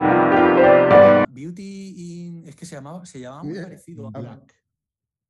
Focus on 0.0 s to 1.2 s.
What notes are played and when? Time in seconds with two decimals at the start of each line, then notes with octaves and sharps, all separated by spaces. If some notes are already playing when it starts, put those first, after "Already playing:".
Already playing: F2 C3 D#3 G3 B3
0.09 F4
0.32 G4
0.36 F4
0.57 C5
0.64 D5
0.90 G#2 G3 B3 D5